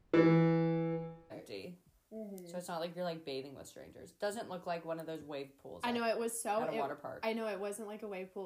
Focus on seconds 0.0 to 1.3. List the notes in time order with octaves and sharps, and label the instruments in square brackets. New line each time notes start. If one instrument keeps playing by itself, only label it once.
[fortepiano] E3